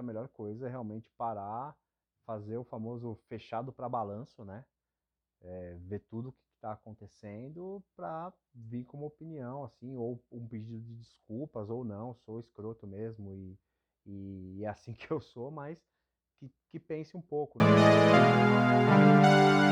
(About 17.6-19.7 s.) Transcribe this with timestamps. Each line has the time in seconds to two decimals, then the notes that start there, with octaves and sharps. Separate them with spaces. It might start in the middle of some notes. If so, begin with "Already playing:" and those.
Already playing: A2 E3 G#3 D5
17.77 D#5
18.13 B2 G#3 F5
18.87 D3 G3
19.23 F#5